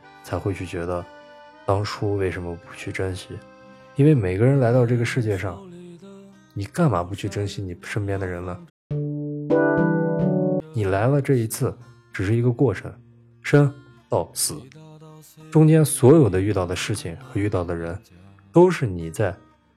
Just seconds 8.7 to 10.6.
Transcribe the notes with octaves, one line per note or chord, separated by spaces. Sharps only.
D3
D4 E4 G4 B4
E3 G3
D3 F#3